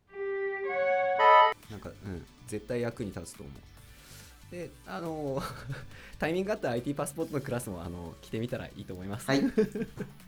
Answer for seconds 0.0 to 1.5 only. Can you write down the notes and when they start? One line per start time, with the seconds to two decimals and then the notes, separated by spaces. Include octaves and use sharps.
0.11 G4
0.66 C#5 F#5
1.19 A4 D#5 B5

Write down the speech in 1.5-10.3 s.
なんかうん。絶対役に立つと思うであの タイミングがあったら IT パスポートのクラスもあの来てみたらいいと思います、はい。